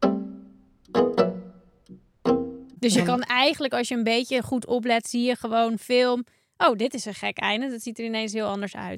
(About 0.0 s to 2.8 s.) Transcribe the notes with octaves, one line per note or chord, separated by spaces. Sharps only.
G3 A3 C4 D5
A#2 E3 G#3 B3
A#1 F#3 B4 D5 E5
E2 A#3 C4